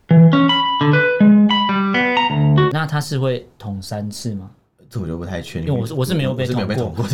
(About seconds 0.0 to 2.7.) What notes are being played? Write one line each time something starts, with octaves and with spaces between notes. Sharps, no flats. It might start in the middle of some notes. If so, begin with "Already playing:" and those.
E3
C#4
B5
D3
B4
G#3
B5
G3
B3
A#5
D2
F#4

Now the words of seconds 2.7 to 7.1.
那它是会捅三次吗？这我就不太确定，因为我是我是没有被捅过。